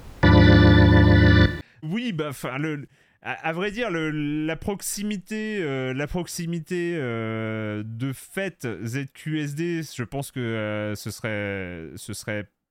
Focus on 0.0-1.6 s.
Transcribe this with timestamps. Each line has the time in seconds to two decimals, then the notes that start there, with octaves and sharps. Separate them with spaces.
0.23 D#2 G#2 F3 D4 B5 A6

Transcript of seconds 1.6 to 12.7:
Oui, bah, enfin, le, à, à vrai dire, le, la proximité, euh, la proximité euh, de fait ZQSD, je pense que euh, ce serait, ce serait